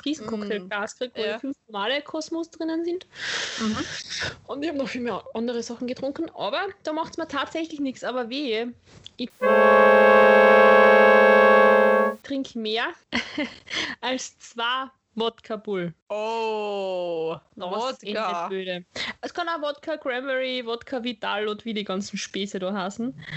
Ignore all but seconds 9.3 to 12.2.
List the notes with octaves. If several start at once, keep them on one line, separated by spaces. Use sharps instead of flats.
G#3 A3 C5 C#5